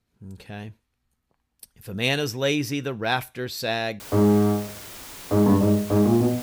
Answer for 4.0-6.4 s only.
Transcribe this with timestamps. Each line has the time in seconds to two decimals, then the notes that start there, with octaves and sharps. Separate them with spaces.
4.12 G#2
5.31 G#2
5.46 G2
5.61 G#2
5.90 G#2
6.05 A#2
6.20 B2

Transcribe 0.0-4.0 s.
Okay? If a man is lazy, the rafters sag.